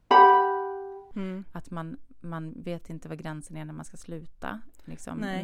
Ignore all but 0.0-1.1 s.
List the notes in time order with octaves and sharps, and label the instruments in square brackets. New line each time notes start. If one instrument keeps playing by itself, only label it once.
[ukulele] G4 F#5 B5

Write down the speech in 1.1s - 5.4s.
Mm. Att man, man vet inte vad gränsen är när man ska sluta liksom, Nej.